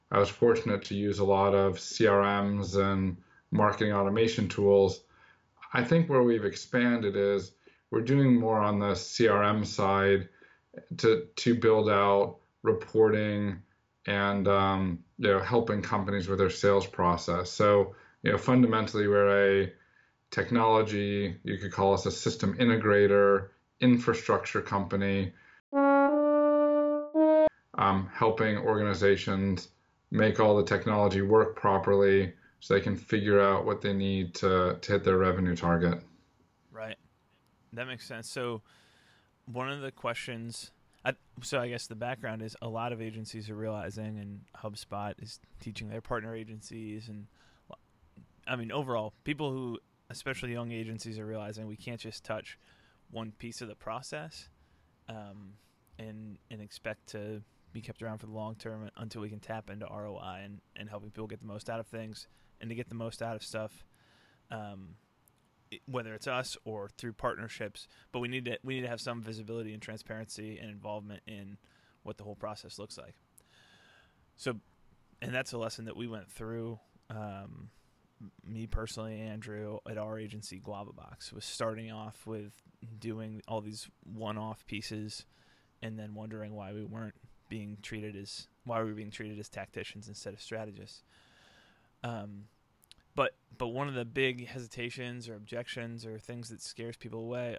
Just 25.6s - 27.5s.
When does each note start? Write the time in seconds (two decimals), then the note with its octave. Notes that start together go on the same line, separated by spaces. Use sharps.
25.74 C#4
26.08 D4
27.16 D#4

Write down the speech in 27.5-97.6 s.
um, helping organizations make all the technology work properly so they can figure out what they need to, to hit their revenue target. Right. That makes sense. So, one of the questions, I, so I guess the background is a lot of agencies are realizing, and HubSpot is teaching their partner agencies, and I mean, overall, people who, especially young agencies, are realizing we can't just touch one piece of the process um, and, and expect to be kept around for the long term until we can tap into ROI and, and helping people get the most out of things and to get the most out of stuff, um, whether it's us or through partnerships. But we need to we need to have some visibility and transparency and involvement in what the whole process looks like. So, and that's a lesson that we went through. Um, me personally, Andrew, at our agency, Guava Box, was starting off with doing all these one-off pieces, and then wondering why we weren't being treated as why we were being treated as tacticians instead of strategists. Um, but but one of the big hesitations or objections or things that scares people away,